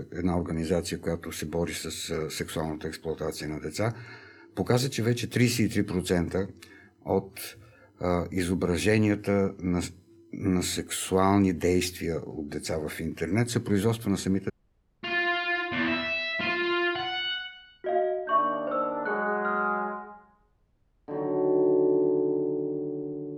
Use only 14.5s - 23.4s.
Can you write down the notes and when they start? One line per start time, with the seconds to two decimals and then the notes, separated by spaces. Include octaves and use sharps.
15.04 F4
15.72 E2
15.88 E5
16.41 F4
16.96 F#5
17.84 F#4 D#5 F5
18.27 D#2 D4 E5 C#6 G6
18.67 C5 E6
19.05 F#3 G#3 G#4 F#6
19.45 F6
21.08 D3 D#3 F#3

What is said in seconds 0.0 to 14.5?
една организация, която се бори с сексуалната експлуатация на деца, показа, че вече 33% от а, изображенията на, на сексуални действия от деца в интернет са производство на самите